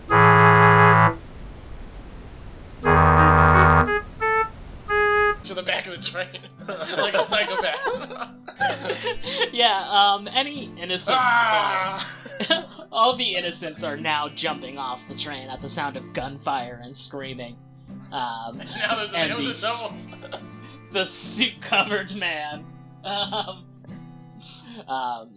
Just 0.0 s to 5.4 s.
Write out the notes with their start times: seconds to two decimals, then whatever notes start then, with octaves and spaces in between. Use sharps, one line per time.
0.10 A2 E3 G#4
2.84 E2 D#3 G#4
3.18 D#4
3.53 F#4
3.87 G#4
4.21 A4
4.89 G#4